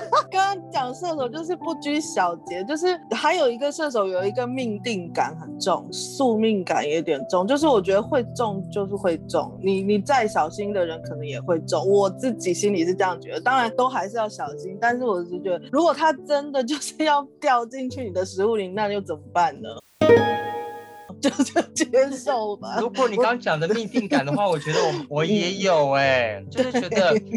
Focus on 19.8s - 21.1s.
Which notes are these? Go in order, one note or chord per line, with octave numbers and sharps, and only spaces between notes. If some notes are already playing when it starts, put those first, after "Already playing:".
D#4
A#4
G#5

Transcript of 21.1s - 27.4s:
就是接受吧。如果你刚讲的命定感的话，我觉得我 我也有哎，就是觉得